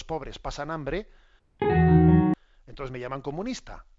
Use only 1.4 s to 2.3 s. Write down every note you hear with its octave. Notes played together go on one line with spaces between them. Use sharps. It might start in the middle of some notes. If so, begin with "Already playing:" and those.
G#4
E2 F#4
D#3
F#3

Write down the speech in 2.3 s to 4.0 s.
entonces me llaman comunista.